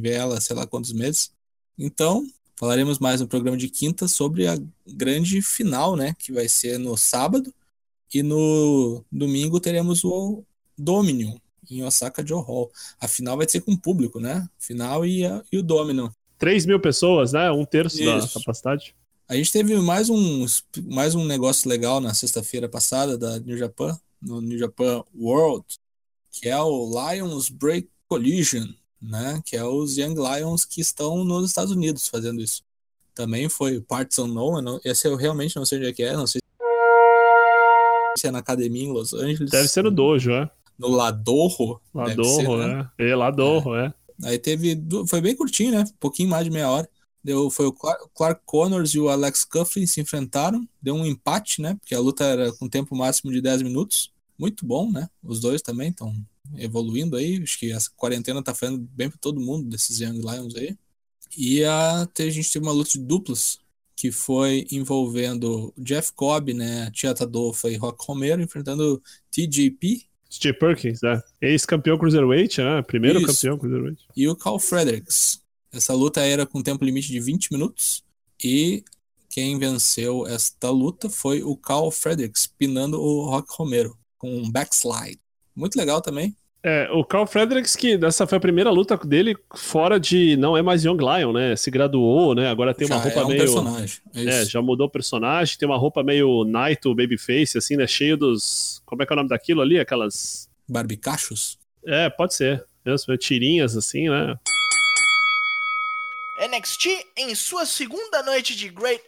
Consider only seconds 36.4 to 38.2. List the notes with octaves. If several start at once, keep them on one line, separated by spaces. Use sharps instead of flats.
A#4 F5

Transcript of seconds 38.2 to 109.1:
se é na academia em Los Angeles. Deve ser no dojo, é. No Ladorro. Ladorro, ser, né? é. É, Ladorro, é. Aí teve. Foi bem curtinho, né? Um pouquinho mais de meia hora. Deu, foi o Clark, Connors e o Alex Coughlin se enfrentaram. Deu um empate, né? Porque a luta era com tempo máximo de 10 minutos. Muito bom, né? Os dois também estão evoluindo aí. Acho que essa quarentena tá fazendo bem para todo mundo desses Young Lions aí. E a, a gente teve uma luta de duplas que foi envolvendo Jeff Cobb, né? Tia Tadolfa e Rock Romero enfrentando TJP Steve Perkins, né? Ex-campeão Cruiserweight, né? Primeiro Isso. campeão Cruiserweight. e o Carl Fredericks. Essa luta era com tempo limite de 20 minutos e quem venceu esta luta foi o Carl Fredericks, pinando o Rock Romero com um backslide. Muito legal também. É, o Carl Fredericks, que dessa foi a primeira luta dele fora de. Não é mais Young Lion, né? Se graduou, né? Agora tem uma Já roupa é um meio. personagem. É É, isso. já mudou o personagem, tem uma roupa meio Naito Babyface, assim, né? Cheio dos. Como é que é o nome daquilo ali? Aquelas. Barbicachos. É, pode ser. Mesmo, tirinhas, assim, né? NXT em sua segunda noite de Great